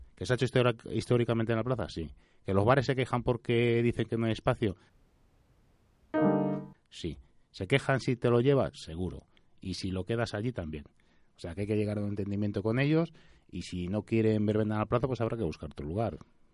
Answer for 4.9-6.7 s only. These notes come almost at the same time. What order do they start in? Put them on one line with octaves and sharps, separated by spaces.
D#4 A#3 D3 G3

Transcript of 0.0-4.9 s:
¿Que se ha hecho históricamente en la plaza? Sí. ¿Que los bares se quejan porque dicen que no hay espacio?